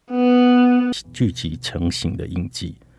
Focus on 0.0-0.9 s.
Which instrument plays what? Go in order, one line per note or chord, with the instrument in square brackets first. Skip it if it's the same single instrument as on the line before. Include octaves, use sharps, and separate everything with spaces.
[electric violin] B3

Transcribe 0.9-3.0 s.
聚集成型的印记，